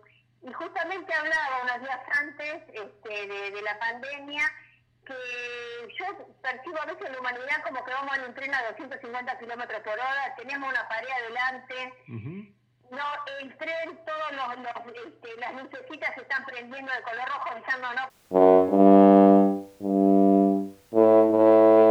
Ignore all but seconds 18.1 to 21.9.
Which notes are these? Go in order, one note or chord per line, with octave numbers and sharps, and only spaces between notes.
F#2
G2
G2
A2
A2